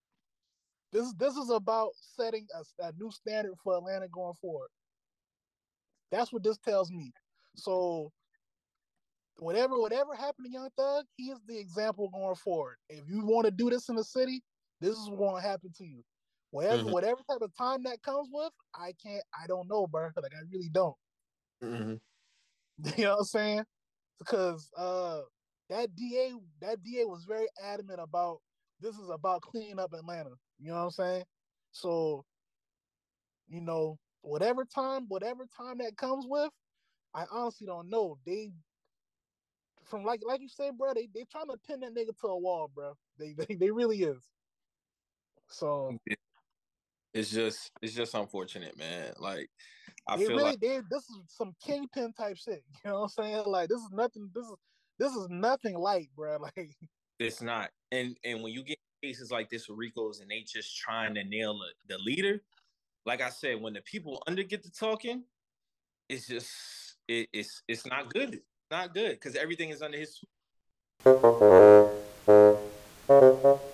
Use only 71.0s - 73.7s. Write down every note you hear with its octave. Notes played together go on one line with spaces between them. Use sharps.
C3
A#2
G#2
F#2
G#2
G#2
C#3
C3
C#3